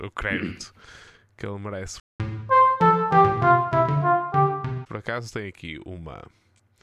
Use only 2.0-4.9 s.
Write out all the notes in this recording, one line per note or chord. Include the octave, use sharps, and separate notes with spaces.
A2
C5
F3 A4
E3 G4
A2
A#2
C3 F4
C3 E4
D3
F4
D3 G4
C3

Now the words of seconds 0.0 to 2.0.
o crédito que ele merece.